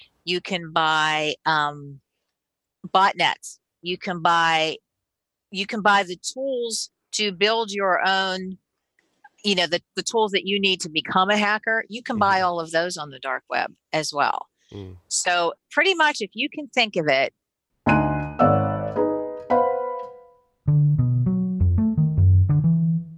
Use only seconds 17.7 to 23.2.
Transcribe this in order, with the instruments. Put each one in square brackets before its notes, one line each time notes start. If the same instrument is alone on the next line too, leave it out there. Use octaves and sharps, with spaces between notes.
[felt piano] D2 D#4 G#5 C6 F#6 D#7
G#1 C#5 D5 F5 F#5 E6
D#4 G#4 B4
B4 C5 F5 F#5 B5
[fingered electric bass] D3
B2
F#3
F2
A3
D#3
F#2
D3
E3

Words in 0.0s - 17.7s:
you can buy um, botnets, you can buy you can buy the tools to build your own you know the, the tools that you need to become a hacker you can buy all of those on the dark web as well Mm. so pretty much if you can think of it